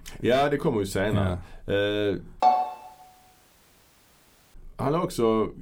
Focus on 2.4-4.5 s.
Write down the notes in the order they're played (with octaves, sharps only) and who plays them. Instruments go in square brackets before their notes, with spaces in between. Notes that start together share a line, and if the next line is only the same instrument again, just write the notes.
[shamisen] F#5 A5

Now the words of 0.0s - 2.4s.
ja, det kommer ju senare. Eh,